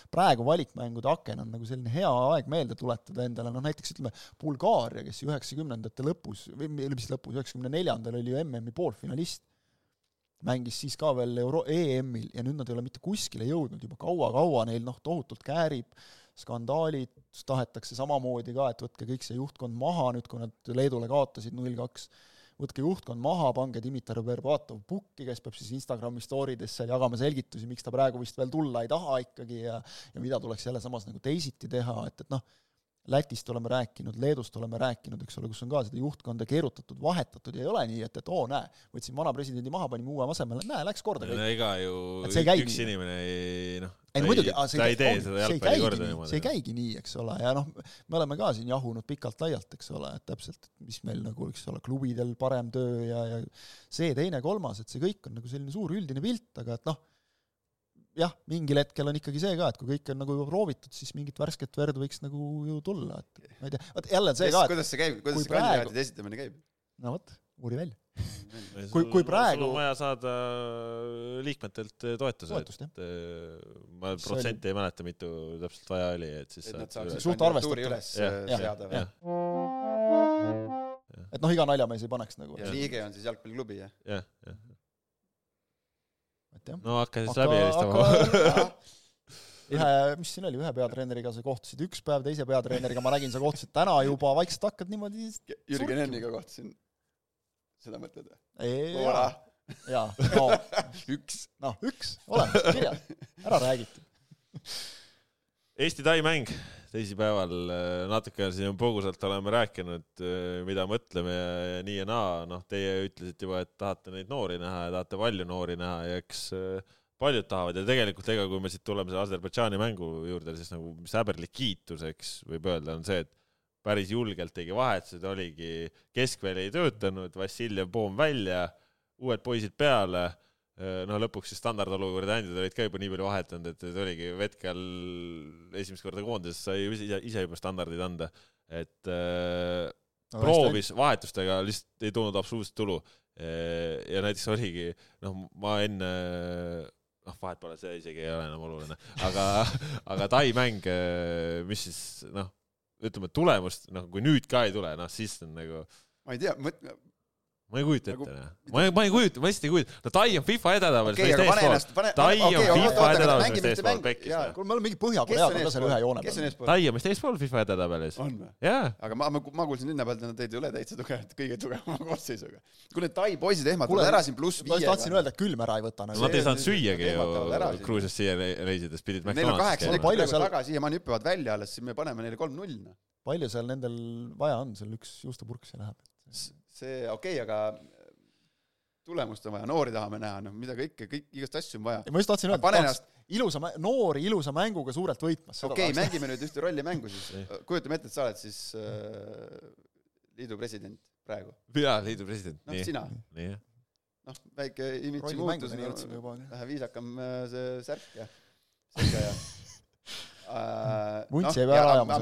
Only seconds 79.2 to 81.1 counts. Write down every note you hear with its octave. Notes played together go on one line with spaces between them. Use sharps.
F3
C4
A3
D#4
A2
C4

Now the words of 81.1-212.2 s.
et noh, iga naljamees ei paneks nagu. liige on siis jalgpalliklubi, jah? jah, jah. et jah. no hakka siis läbi helistama ühe, mis siin oli, ühe peatreeneriga sa kohtusid üks päev, teise peatreeneriga. Ma nägin, sa kohtusid täna juba. Vaikselt hakkad niimoodi Jürgen Enniga kohtusin. seda mõtled või? jaa, no. Üks. noh, üks, olemas, kirjas, ära räägitud. Eesti-Tai mäng teisipäeval, natuke siin põgusalt oleme rääkinud, mida mõtleme ja, ja nii ja naa, noh, teie ütlesite juba, et tahate neid noori näha ja tahate palju noori näha ja eks äh, paljud tahavad ja tegelikult ega kui me siit tuleme selle Aserbaidžaani mängu juurde, siis nagu mis häberlik kiituseks võib öelda, on see, et päris julgelt tegi vahetused, oligi, keskväli ei töötanud, Vassiljev poom välja, uued poisid peale, no lõpuks siis standardolukorda andjad olid ka juba nii palju vahetanud, et, et oligi hetkel esimest korda koondises sai ise, ise juba standardid anda, et äh, no, proovis vahetustega, lihtsalt ei tulnud absoluutselt tulu. ja näiteks oligi, noh, ma enne noh, vahet pole, see isegi ei ole enam oluline, aga, aga Tai mäng, eh, mis siis noh, ütleme tulemust, noh, kui nüüd ka ei tule, noh siis on nagu. ma ei tea, ma ei kujuta ette nagu,, ma ei, ma ei kujuta, ma lihtsalt ei kujuta, no Tai on FIFA edetabelis okay, meist eespool. Tai on okay, FIFA edetabelis meist eespool, pekkis. kuule, me oleme mingi Põhja-Koreaga ka seal ühe joone peal. Tai on meist eespool FIFA edetabelis. on või? jaa. aga ma, ma, ma kuulsin linna pealt, et nad ei tule täitsa tugevat, kõige tugevama koosseisuga. kuule, Tai poisid ehmatavad ära siin pluss viiega. ma just tahtsin öelda, et külm ära ei võta. Nad ei saanud süüagi ju Gruusiast siia reisides, pidid Neil on kaheksa nekki taga, siiamaani hüppavad välja alles, siis me paneme neile kolm-null. Noh. palju seal nendel vaja on, seal üks juustupurk siia läheb? See okei okay,, aga tulemust on vaja, noori tahame näha, noh mida kõike, kõik, igast asju on vaja. ma just tahtsin öelda, et ennast... ilusa, noori ilusa mänguga suurelt võitmas. okei okay,, mängime nüüd ühte rollimängu siis. kujutame ette, et sa oled siis äh, liidu president praegu. jaa, liidu president. noh, sina. noh, väike imitsi muutus, vähe viisakam äh, see särk ja selga ja äh, vuntsi jäi peale ajama.